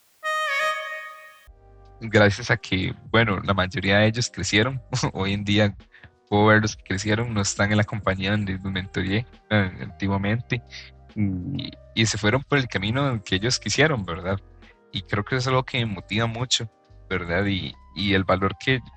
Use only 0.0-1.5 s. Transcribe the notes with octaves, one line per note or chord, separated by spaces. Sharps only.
D#5
C#5
D#5